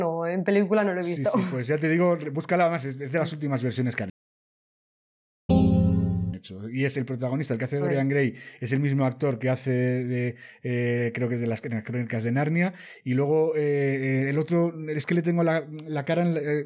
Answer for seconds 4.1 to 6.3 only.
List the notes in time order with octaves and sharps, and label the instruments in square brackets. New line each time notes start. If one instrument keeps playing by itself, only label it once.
[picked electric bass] G#1 F2 F3 [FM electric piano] G3 G#3 C4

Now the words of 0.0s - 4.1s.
no, en película no lo he visto. sí, pues ya te digo, búscala más, es es de las últimas versiones que han